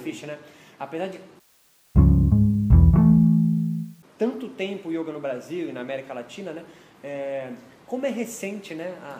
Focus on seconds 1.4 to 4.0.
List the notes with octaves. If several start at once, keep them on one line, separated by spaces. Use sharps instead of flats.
C#2 G2 F3 C#4
G#2
B1 E2 E3
E3 F#3 A3